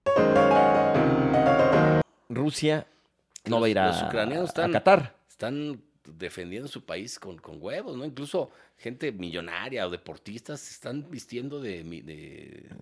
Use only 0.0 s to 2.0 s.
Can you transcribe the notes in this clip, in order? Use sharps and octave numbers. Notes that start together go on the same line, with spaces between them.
C#5
F#2 D#3 G#3 C5 D#5
C#5 F5
G#5
D#5 F#5
D#5 F#5
C#2 C3 D#3
D#5 F#5
C#5 F5
C5 D#5
D#2 D#3 F#3 A#3 C5 D#5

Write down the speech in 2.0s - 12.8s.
Rusia no Los- va a ir a, los ucranianos a están- Qatar. Están defendiendo su país con, con huevos, ¿no? Incluso gente millonaria o deportistas se están vistiendo de, de